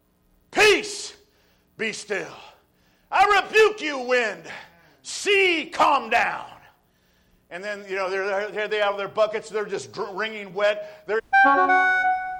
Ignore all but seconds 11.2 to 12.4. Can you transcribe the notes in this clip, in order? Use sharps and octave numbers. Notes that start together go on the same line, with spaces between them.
G5
C#4
F#4
F#5